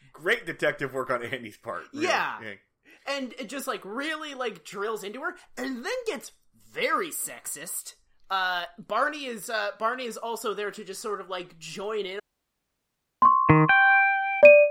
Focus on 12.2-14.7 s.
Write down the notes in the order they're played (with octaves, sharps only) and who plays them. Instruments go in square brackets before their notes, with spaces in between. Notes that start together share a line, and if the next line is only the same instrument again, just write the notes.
[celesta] C6 C#6
[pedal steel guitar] D#3
G5
[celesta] D5 D#7